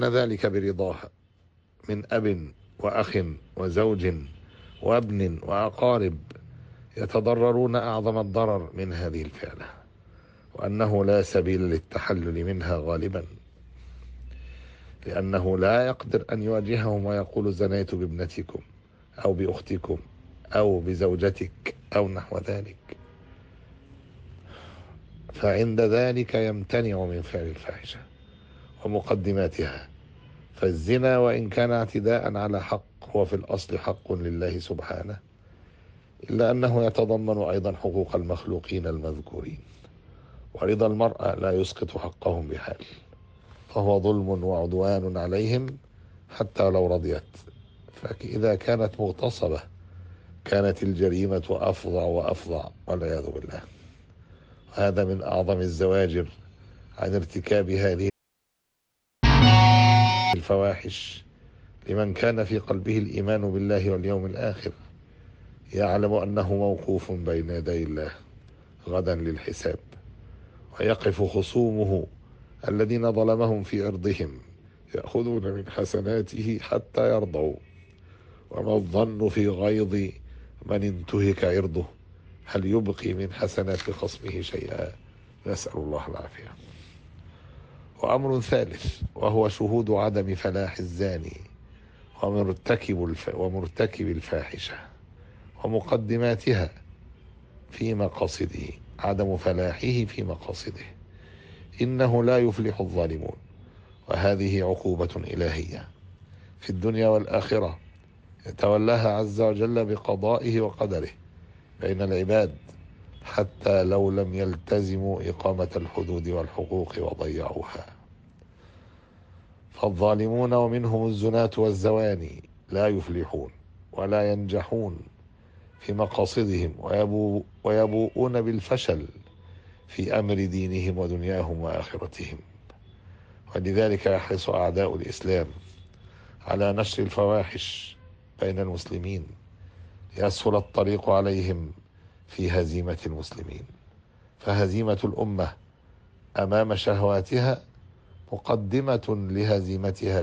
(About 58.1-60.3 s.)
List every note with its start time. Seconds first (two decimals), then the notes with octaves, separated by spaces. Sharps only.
59.24 A#1 C#3 A#3
59.42 A2 B3 F#5 A#5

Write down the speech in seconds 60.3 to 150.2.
الفواحش لمن كان في قلبه الإيمان بالله واليوم الآخر يعلم أنه موقوف بين يدي الله غدا للحساب ويقف خصومه الذين ظلمهم في عرضهم يأخذون من حسناته حتى يرضوا وما الظن في غيظ من انتهك عرضه؟ هل يبقي من حسنات خصمه شيئا؟ نسأل الله العافية. وأمر ثالث وهو شهود عدم فلاح الزاني ومرتكب الف... ومرتكب الفاحشة ومقدماتها في مقاصده عدم فلاحه في مقاصده. إنه لا يفلح الظالمون وهذه عقوبة إلهية. في الدنيا والآخرة يتولاها عز وجل بقضائه وقدره بين العباد. حتى لو لم يلتزموا إقامة الحدود والحقوق وضيعوها فالظالمون ومنهم الزناة والزواني لا يفلحون ولا ينجحون في مقاصدهم ويبو ويبوؤون بالفشل في أمر دينهم ودنياهم وآخرتهم. ولذلك يحرص أعداء الإسلام على نشر الفواحش بين المسلمين. ليسهل الطريق عليهم في هزيمة المسلمين. فهزيمة الأمة أمام شهواتها مقدمة لهزيمتها